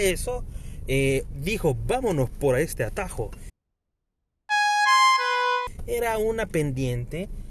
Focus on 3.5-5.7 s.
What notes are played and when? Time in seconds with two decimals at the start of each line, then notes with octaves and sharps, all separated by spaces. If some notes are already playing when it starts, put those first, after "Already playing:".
4.50 G#5
4.86 C6
5.19 B4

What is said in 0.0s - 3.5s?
eso eh, dijo, vámonos por este atajo.